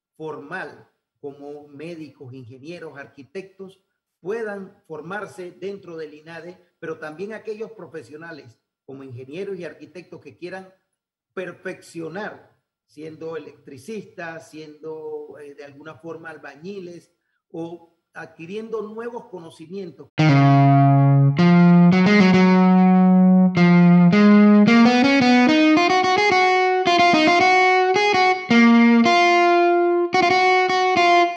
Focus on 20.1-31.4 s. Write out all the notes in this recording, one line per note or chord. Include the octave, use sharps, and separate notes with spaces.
D#3
C#3
F3
F#3
G#3
F#3
F#3
F3
G#3
A#3
B3
C#4
B3
D#4
F4
F#4
F#4
G#4
F#4
F4
F4
D#4
F4
F#4
G#4
F#4
A#3
F4
F#4
F4
F#4
F#4
F4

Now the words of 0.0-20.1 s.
formal, como médicos, ingenieros, arquitectos, puedan formarse dentro del INADE, pero también aquellos profesionales como ingenieros y arquitectos que quieran perfeccionar, siendo electricistas, siendo eh, de alguna forma albañiles o adquiriendo nuevos conocimientos